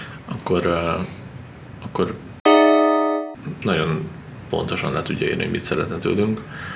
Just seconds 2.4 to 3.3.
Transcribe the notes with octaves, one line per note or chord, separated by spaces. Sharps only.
D#4 G#4 D5 E5 F#5 D#6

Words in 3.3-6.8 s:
nagyon pontosan le tudja írni, mit szeretne tőlünk,